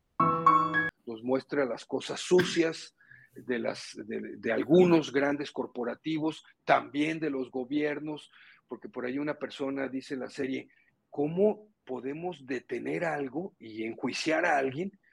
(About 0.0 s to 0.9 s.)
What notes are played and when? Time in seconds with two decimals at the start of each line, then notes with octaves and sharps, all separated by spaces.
0.20 E3 C#6 E6
0.46 D#4 C#6 E6
0.74 D#4 G#6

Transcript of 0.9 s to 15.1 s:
nos muestra las cosas sucias de, las, de, algunos grandes corporativos, también de los gobiernos, porque por ahí una persona dice en la serie, ¿cómo podemos detener algo y enjuiciar a alguien